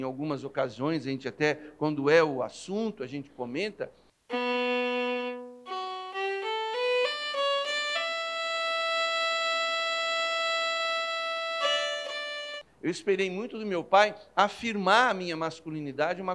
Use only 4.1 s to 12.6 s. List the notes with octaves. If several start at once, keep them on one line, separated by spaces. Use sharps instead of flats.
B3
F#4
G4
A4
B4
D5
C#5
D5
E5
D5
D5